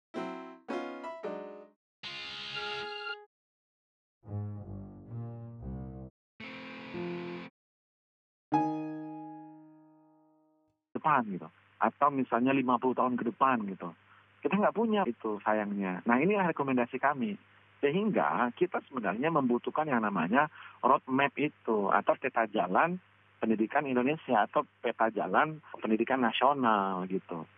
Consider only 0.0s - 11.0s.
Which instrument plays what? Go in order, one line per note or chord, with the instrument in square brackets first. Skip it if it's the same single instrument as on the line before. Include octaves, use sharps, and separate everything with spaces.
[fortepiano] F#3 C4 E4
B3 C#4 D#4 F4
E5 B5
F#3 G#3 D4 D#4
[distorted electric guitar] G#3 F4
[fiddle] G#4 [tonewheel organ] F6
[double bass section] G#2
G1
A#2
C2
[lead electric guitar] A3 C4
[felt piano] F3
[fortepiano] D#3 G#5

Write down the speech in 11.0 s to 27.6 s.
depan gitu. Atau misalnya 50 tahun ke depan gitu. Kita nggak punya itu sayangnya. Nah ini rekomendasi kami. Sehingga kita sebenarnya membutuhkan yang namanya roadmap itu atau peta jalan pendidikan Indonesia atau peta jalan pendidikan nasional gitu.